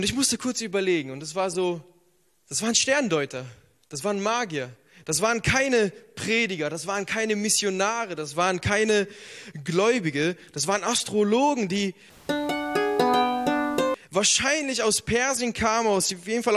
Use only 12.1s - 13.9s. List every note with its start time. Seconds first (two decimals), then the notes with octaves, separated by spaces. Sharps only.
12.29 D4
12.49 F#5
12.75 G#4
12.99 B3
13.14 G5
13.47 D4
13.78 C5